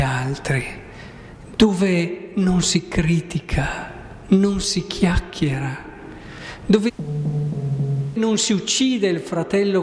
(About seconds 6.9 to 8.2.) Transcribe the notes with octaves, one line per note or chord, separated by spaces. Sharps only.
D3
D3
C#3
C#3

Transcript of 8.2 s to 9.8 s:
non si uccide il fratello